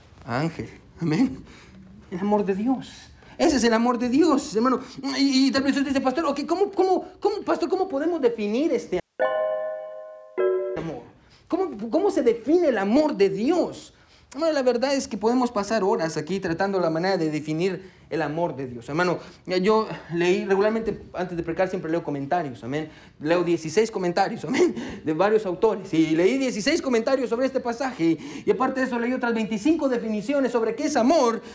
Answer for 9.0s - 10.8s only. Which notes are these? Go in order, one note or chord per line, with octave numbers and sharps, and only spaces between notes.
C5 D#5 G5 C6
F#4 A#4 D5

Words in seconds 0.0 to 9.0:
a Ángel. Amén. El amor de Dios. Ese es el amor de Dios, hermano. Y, tal vez usted dice, pastor, okay, ¿cómo, cómo, cómo, pastor, ¿cómo podemos definir este